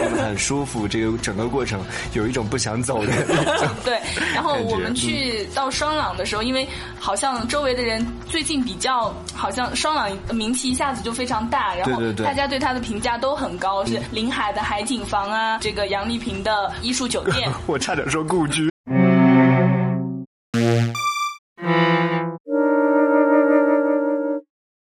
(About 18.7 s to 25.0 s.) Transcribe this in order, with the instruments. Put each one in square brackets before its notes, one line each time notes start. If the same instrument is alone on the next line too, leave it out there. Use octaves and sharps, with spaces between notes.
[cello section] C3 F#3
[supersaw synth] A#2
D6
[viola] E3 F3
[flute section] D4 D#4 A#4 C#5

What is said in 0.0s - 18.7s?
很舒服。这个整个过程有一种不想走的对，然后我们去到双廊的时候，因为好像周围的人最近比较，好像双廊名气一下子就非常大，然后大家对它的评价都很高，是临海的海景房啊，这个杨丽萍的艺术酒店， 我差点说故居，